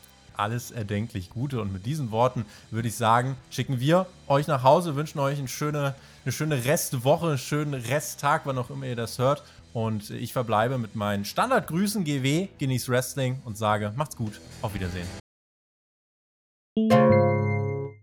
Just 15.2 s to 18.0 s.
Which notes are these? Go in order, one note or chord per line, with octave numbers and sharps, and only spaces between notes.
A3
C#3 F4 C5
G#2 C7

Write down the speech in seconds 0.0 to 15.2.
alles erdenklich Gute. Und mit diesen Worten würde ich sagen, schicken wir euch nach Hause, wünschen euch eine schöne, eine schöne Restwoche, einen schönen Resttag, wann auch immer ihr das hört. Und ich verbleibe mit meinen Standardgrüßen GW, genieß Wrestling und sage, macht's gut, auf Wiedersehen.